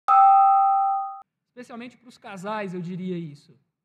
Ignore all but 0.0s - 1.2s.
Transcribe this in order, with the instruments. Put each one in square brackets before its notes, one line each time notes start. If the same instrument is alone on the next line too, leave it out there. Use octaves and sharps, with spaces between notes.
[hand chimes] G5 D#6 E6